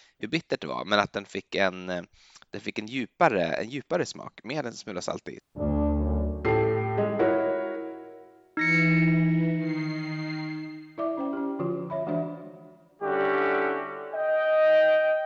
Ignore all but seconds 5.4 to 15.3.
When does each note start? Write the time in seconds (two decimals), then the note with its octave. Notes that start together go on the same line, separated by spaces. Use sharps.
5.57 D2 D4
5.99 F#2
6.45 A2 G4 A4 C7
6.97 G#3 G#4
7.19 E4 F#4 A#4 C#5
8.57 E3 D#4 A#6 C#7
9.55 D#3 C7
10.98 E4 D5 E5 D6
11.17 C#4 C5 G5
11.33 C#4 G4
11.59 D3 F3 F4 F#4
11.90 C#5 E5 B5
12.06 E3 G#3 D4 F#4 C5 E5
13.02 D3 G3 C#4 E4 F#4 G4
14.14 D#5 G5